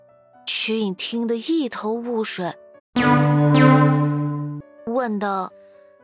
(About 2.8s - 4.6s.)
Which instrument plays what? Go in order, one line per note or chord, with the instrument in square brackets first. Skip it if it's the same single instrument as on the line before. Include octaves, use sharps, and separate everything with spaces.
[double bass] D3 [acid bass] B3
[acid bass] C4